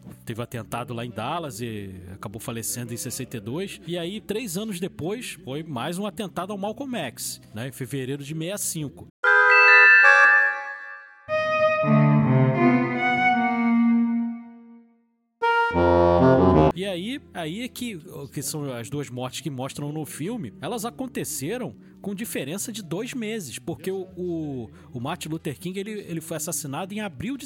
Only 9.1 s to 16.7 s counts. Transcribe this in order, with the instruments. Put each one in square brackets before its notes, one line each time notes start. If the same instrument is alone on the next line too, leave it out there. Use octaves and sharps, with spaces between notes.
[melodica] G#4 B4 [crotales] F6 G6
[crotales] B6 E7
A6
[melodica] C#5 G#5 D6
[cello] D#5
D3 A3
C3
B3 F4
F#5
A#3
[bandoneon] A#4
F2
C3
F#2
D#2